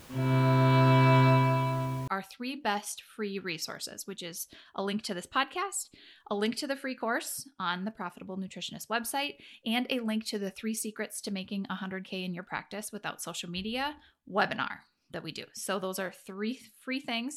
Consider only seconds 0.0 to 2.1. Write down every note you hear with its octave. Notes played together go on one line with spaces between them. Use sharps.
C3 E4